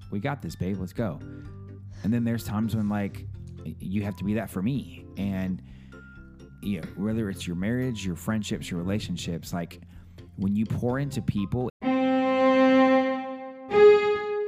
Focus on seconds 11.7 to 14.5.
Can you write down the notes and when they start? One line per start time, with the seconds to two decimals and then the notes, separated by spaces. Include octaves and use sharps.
11.82 C4
13.71 G#4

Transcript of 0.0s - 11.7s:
"We got this, babe. Let's go." And then there's times when like you have to be that for me. And you know, whether it's your marriage, your friendships, your relationships, like when you pour into people,